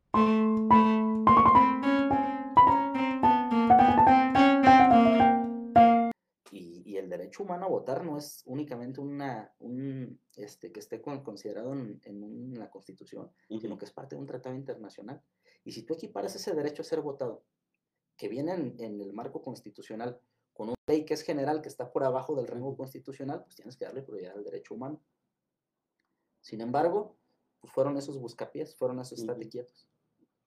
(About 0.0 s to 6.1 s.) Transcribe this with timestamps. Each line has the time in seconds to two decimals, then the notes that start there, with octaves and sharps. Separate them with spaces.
0.14 A3 C6
0.71 A3 B5
1.27 A#3 C6
1.37 C#6
1.46 C6
1.55 C4 B5
1.83 C#4
2.11 C4 G#5
2.57 B5
2.67 C#4 A#5
2.94 C4
3.23 B3 A5
3.51 A#3
3.70 F#5
3.79 B3 G5
3.88 G#5
3.98 A5
4.07 C4 G5
4.35 C#4 G5
4.63 C4
4.67 G5
4.80 F#5
4.91 A#3 F5
5.05 E5
5.20 G5
5.76 A#3 F5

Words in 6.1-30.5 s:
Y, y el derecho humano a votar no es únicamente una, un, este, que esté con- considerado en, en un- en la Constitución, sino que es parte de un tratado internacional. Y si tú equiparas ese derecho a ser votado, que viene en, en el marco constitucional, con una ley que es general, que está por abajo del rango constitucional, pues tienes que darle prioridad al derecho humano. Sin embargo, pues fueron esos buscapiés, fueron esos estate quietos.